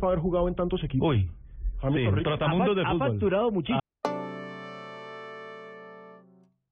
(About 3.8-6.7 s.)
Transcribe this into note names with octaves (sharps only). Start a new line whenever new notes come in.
C3 F#3 A3 D4 A4 C5 D5